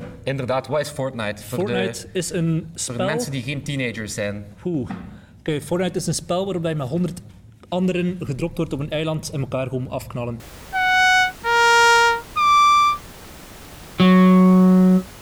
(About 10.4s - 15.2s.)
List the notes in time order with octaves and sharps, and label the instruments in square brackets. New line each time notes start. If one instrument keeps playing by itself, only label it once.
[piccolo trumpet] F#5
A#4
D6
[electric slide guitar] F#3